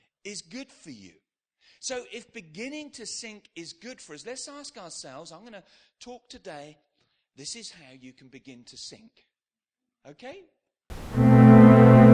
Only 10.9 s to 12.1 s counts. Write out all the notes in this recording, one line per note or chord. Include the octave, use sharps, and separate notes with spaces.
B2 A3 C4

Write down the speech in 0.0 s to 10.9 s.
is good for you. So if beginning to sink is good for us, let's ask ourselves, I'm going to talk today, this is how you can begin to sink. Okay?